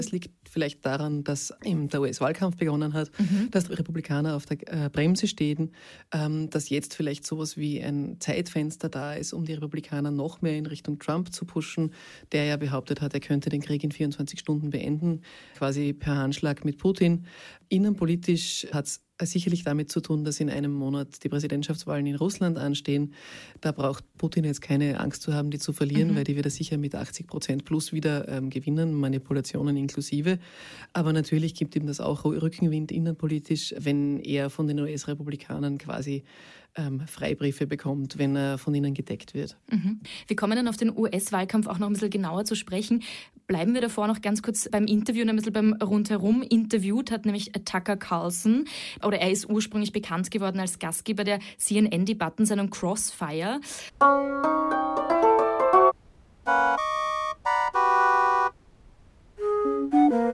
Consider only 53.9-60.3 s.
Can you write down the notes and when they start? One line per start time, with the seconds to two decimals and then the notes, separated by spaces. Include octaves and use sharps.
54.01 C#4
54.44 D#4
54.71 G5
54.97 D5
55.10 E4
55.22 A4
55.39 D5
55.60 C5
55.73 F#4
56.47 A#3 C#4 B4 F#5
56.77 D#5 C#6 D6
57.46 D5 F#5 A#5 B5
57.74 F#4 G4 B4
59.39 G#4
59.65 C#4
59.93 D4 F#5
60.11 A#3 B4